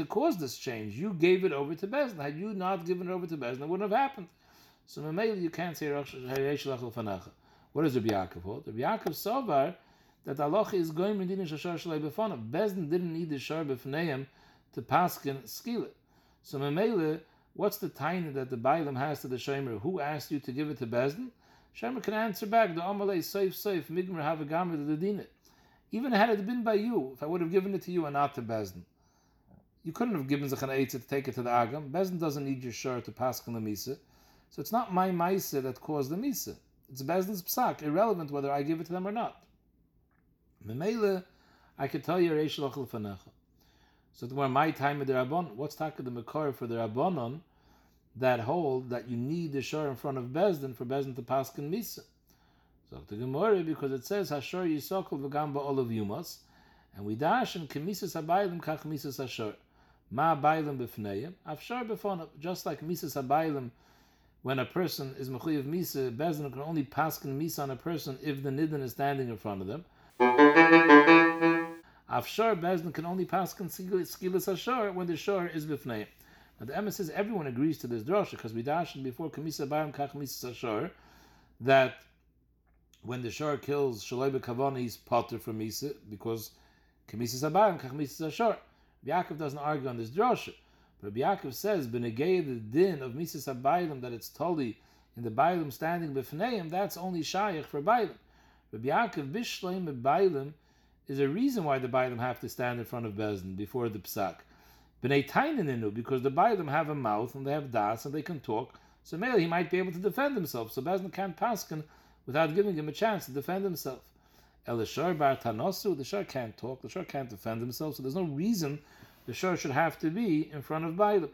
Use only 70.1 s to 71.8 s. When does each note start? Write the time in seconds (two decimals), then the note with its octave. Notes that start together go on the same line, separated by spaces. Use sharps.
70.20 B2
70.38 D3
70.56 E3
70.72 E3
70.89 D3
71.07 E3
71.41 E3